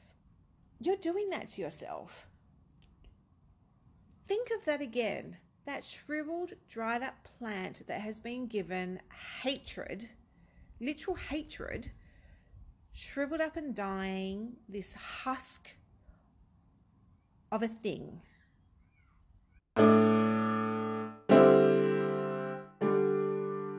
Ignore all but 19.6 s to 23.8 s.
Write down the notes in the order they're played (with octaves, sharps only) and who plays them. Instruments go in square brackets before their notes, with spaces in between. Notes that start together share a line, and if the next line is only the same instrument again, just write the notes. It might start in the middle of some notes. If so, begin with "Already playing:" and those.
[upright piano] A2 A3 D4
D3 G3 C4 E4
D3 G3 D4